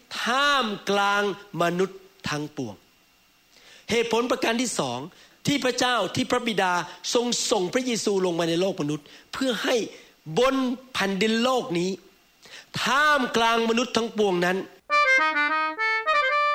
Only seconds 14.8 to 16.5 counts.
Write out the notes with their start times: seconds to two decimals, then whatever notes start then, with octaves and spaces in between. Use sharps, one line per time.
14.91 D5
15.06 C5
15.20 D#4
15.35 D4
15.49 D#4
15.78 A4
16.07 D#5
16.14 D5
16.23 C5
16.30 D5